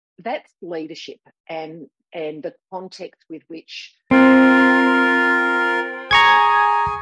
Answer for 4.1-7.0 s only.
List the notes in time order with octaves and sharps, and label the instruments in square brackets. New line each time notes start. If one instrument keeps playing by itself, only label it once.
[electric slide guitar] C4 [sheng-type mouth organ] F4 A#4
[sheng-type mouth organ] G#4 G#5 [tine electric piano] A#5 C#6 G#6